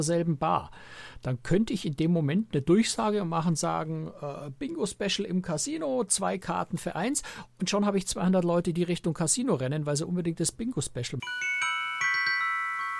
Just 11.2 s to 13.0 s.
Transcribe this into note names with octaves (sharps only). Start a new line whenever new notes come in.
B5 F#6 D7 F#7
C#7 E7
B5 E6 G6 D7 F#7
C#6 G6 B6 D7
G6 B6
G6 B6
B5 E6 G6
C#6 G6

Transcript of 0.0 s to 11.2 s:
selben Bar. Dann könnte ich in dem Moment eine Durchsage machen, sagen, äh, Bingo-Special im Casino, zwei Karten für eins und schon habe ich 200 Leute, die Richtung Casino rennen, weil sie unbedingt das Bingo-Special